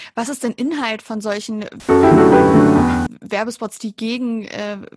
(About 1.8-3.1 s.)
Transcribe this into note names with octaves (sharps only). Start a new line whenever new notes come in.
F#2 F#4 A4
E4 G4
D3 F#3 A3
F#4 A4
F#2 G4 B4
D3 F#3 A3
E2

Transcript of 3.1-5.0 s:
Werbespots, die gegen äh,